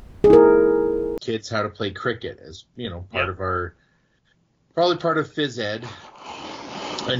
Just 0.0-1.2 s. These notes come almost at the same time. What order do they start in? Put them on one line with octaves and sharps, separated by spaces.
G#4 D#4 E4 A#4